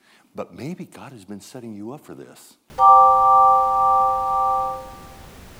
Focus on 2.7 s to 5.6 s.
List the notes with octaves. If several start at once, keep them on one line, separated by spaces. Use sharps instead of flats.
C5 G5 A#5 D6